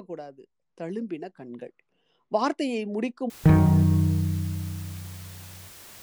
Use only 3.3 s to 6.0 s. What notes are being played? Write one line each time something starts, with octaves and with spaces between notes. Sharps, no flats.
F#2 D#3